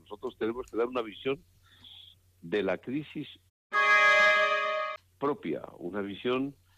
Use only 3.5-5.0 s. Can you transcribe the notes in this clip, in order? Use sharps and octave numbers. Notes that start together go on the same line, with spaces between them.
G#4 D5 D#5 C#6 D#6 G#6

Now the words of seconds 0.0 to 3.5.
Nosotros tenemos que dar una visión de la crisis